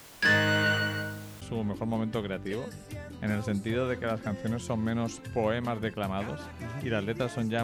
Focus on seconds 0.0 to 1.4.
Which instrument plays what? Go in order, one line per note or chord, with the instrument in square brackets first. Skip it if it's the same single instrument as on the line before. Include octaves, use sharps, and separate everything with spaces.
[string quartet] G#2 D#3 F#6 [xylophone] G#6 A6